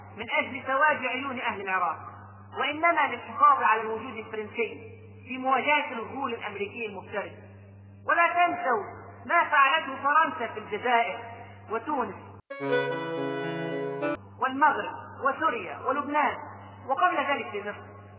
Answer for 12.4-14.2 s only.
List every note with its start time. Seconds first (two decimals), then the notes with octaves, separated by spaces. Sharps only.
12.51 C#5
12.61 C#3
12.70 B4
12.88 E3 B4
13.16 C#3
13.44 E3
13.71 C#3
13.99 E3 D4